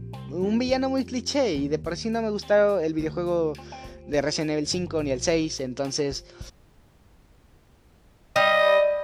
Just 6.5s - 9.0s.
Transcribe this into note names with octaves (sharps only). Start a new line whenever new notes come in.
G3 D#5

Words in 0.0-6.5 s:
un villano muy cliché y de por sí no me gustó el videojuego de Resident Evil 5 ni el 6, entonces